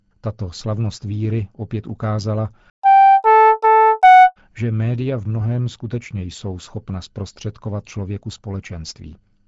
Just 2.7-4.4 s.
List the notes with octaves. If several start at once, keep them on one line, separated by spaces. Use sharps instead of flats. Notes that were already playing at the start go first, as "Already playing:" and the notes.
G5
A4
A4
F#5